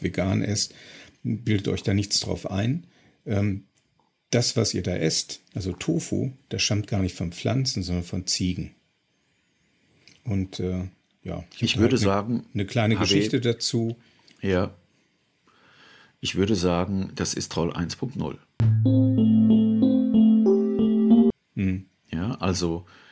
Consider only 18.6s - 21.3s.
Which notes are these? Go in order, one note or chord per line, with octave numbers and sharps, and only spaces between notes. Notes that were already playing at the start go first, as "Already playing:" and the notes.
Already playing: A2
C4
A3
A3
C4
A3
G4
A3
A#3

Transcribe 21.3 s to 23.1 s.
Hm. Ja, also